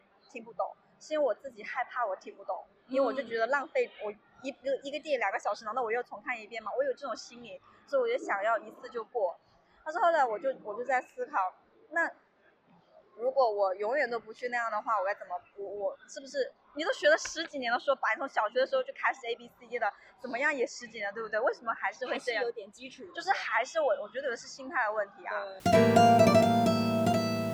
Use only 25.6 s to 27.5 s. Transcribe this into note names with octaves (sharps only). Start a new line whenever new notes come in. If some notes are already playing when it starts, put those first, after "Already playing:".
F5
A2 E3 G3 A#3 E5
F5
E5
D5
E5
F5
E5
F5
E5